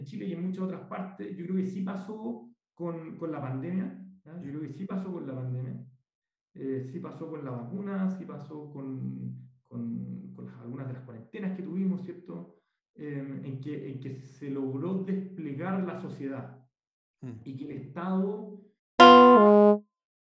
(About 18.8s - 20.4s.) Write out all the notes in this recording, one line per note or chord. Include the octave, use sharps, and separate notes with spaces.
B3 F4
G#3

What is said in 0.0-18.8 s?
Chile y en muchas otras partes. Yo creo que sí pasó con, con la pandemia, yo creo que sí pasó con la pandemia, eh, sí pasó con la vacuna, sí pasó con, con, con algunas de las cuarentenas que tuvimos, ¿cierto? Em, en, que, en que se logró desplegar la sociedad mm. y que el Estado